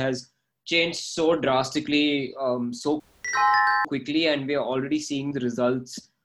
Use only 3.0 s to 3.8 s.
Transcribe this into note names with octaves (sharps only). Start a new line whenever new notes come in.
B6
G#5 C6 E6 G6 A#6
A#6
A6
G6